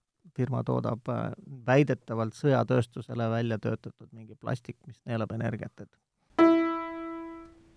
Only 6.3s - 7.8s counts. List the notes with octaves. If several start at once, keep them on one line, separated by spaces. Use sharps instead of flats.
E4